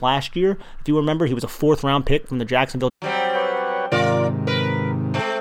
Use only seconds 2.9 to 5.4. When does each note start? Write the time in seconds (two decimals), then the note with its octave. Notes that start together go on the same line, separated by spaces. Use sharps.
3.02 F#3 G3 C4
3.35 B4 C#5 F#5
3.92 G#2 C3 D#3 F4 A#4 D5
4.47 A#4 B4
5.14 G#3 A3 C4